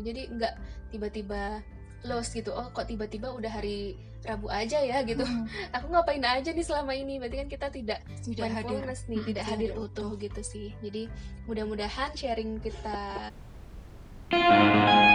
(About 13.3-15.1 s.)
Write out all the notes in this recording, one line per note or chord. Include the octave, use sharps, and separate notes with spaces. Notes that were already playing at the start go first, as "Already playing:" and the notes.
F4
G#2
G#2
G#5